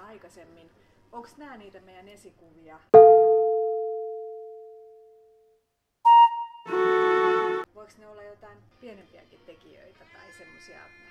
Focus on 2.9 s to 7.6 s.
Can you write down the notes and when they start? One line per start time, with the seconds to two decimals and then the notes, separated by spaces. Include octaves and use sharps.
2.94 A4 F5
6.05 A#5
6.70 F#4 A4